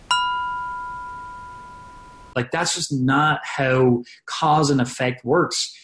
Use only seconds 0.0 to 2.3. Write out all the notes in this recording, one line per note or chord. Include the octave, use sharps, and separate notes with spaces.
B5 F6